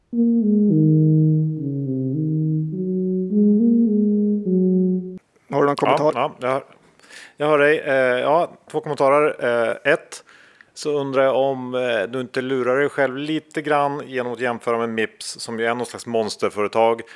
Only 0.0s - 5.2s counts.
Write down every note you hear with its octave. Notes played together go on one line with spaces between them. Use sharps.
A#3
G#3
D#3
C#3
C3
D#3
F#3
G#3
A#3
G#3
F#3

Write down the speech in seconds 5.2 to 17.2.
Har du någon kommentar? Ja, ja jag, hör dig. Eh, ja, två kommentarer. Eh, ett, så undrar jag om eh, du inte lurar dig själv lite grann genom att jämföra med Mips som ju är något slags monsterföretag.